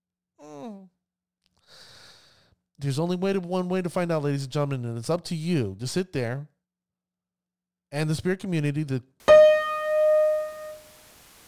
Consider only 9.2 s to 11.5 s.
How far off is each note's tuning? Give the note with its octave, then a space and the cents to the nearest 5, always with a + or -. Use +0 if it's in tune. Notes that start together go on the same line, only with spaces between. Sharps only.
D#5 -20